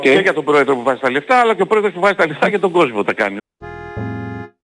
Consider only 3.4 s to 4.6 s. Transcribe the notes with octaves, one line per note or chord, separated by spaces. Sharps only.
E1 F4 G#4
F2 A2 G3 C4